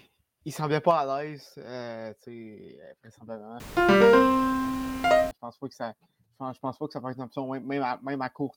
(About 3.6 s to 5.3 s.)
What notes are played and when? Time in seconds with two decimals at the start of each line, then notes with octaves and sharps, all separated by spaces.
3.77 F4
3.89 G3 G4
4.00 A#3 A#4
4.13 C4 C5
5.04 F5
5.11 D#5